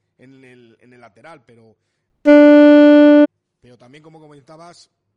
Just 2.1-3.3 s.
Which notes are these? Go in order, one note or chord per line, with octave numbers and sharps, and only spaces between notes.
D4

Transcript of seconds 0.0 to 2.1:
en el, en el lateral, pero,